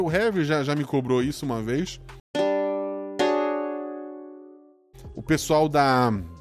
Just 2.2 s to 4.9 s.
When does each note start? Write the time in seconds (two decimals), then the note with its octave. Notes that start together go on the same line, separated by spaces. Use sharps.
2.35 G3 D4
3.19 D4 F#4 G#4 C#5